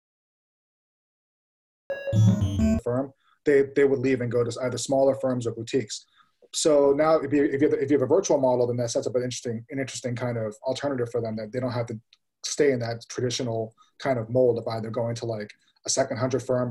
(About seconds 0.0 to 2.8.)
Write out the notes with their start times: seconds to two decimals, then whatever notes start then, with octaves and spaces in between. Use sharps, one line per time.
1.90 C#5
2.13 A2 F#3
2.29 G#3
2.41 G2
2.59 D#2 A3